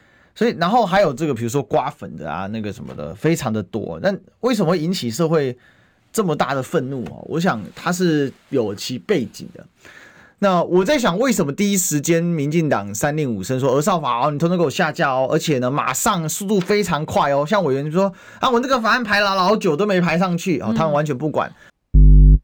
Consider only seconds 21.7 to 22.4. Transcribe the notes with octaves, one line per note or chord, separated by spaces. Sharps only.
G1